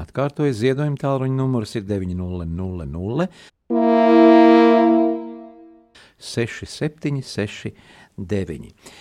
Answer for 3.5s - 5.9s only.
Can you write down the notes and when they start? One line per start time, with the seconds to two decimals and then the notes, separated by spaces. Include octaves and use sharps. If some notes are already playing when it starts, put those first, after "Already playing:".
3.72 A#3 E4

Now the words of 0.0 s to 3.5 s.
Atkārtoju, ziedojuma tālruņa numurs ir 900